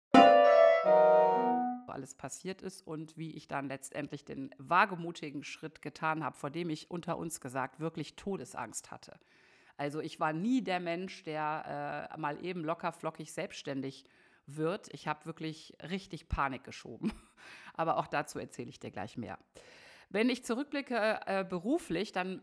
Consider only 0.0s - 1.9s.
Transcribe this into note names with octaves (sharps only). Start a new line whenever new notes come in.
C4 B4 D5 F5
C#5 E5
E3 F#3 A#4 D#5
B3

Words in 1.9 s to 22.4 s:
alles passiert ist und wie ich dann letztendlich den wagemutigen Schritt getan habe, vor dem ich unter uns gesagt wirklich Todesangst hatte. Also ich war nie der Mensch, der äh, mal eben locker flockig selbstständig wird. Ich habe wirklich richtig Panik geschoben. Aber auch dazu erzähle ich dir gleich mehr. Wenn ich zurückblicke äh, beruflich, dann